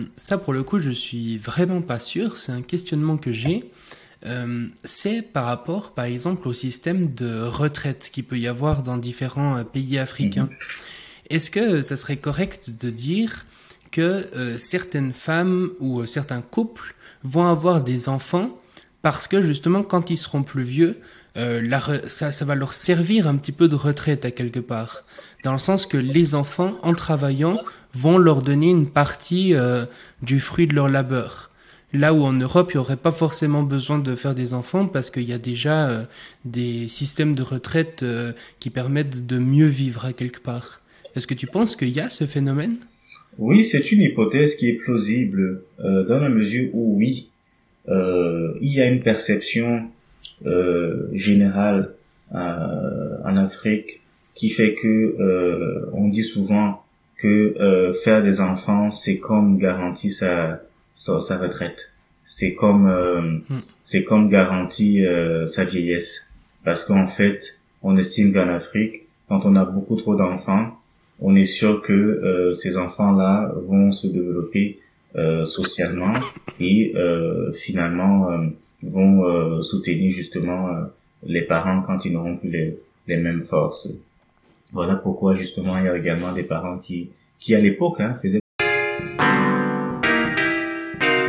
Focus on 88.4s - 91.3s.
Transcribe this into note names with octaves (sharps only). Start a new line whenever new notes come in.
F4 G#4 D5
D3 F#3 G3 B3 C4
A#3 D#4 E4 G4 A#4
E4 G4 D#5
C4 D#4 F#4 A#4 F5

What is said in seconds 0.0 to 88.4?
ça pour le coup je suis vraiment pas sûr, c'est un questionnement que j'ai, c'est par rapport par exemple au système de retraite qu'il peut y avoir dans différents pays africains. Mhm. Est-ce que ça serait correct de dire que euh, certaines femmes ou euh, certains couples vont avoir des enfants parce que justement quand ils seront plus vieux, euh, ça, ça, va leur servir un petit peu de retraite à quelque part? Dans le sens que les enfants, en travaillant, vont leur donner une partie du fruit de leur labeur. Là où en Europe, il n'y aurait pas forcément besoin de faire des enfants parce qu'il y a déjà des systèmes de retraite qui permettent de mieux vivre à quelque part. Est-ce que tu penses qu'il y a ce phénomène? Oui, c'est une hypothèse qui est plausible euh, dans la mesure où oui, euh, il y a une perception euh, générale en Afrique qui fait que on dit souvent que faire des enfants c'est comme garantir sa, retraite, c'est comme hmm. c'est comme garantir sa vieillesse. parce qu'en fait, on estime qu'en Afrique, quand on a beaucoup trop d'enfants, on est sûr que euh, ces enfants-là vont se développer euh, socialement et euh, finalement vont soutenir justement les parents quand ils n'auront plus les, les, mêmes forces. Voilà pourquoi justement il y a également des parents qui qui à l'époque hein, faisaient